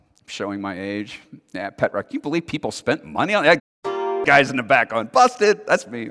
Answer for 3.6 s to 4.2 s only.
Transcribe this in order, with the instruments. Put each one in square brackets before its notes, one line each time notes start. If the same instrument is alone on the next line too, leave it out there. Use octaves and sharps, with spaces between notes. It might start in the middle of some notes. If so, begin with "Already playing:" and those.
[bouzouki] G3 A#3 F4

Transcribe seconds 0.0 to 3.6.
Showing my age. Yeah, pet rock. Can you believe people spent money on that?